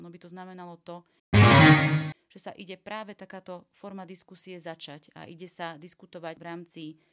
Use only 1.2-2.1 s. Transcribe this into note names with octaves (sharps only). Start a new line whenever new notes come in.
G#2
A#2
C#3
D#3